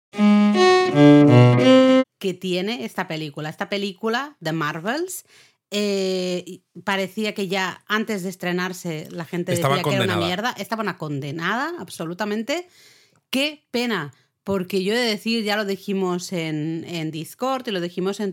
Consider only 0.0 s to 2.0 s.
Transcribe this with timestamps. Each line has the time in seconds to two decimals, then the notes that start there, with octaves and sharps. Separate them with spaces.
0.15 G#3
0.57 F#4
0.93 D3
1.28 B2
1.61 C4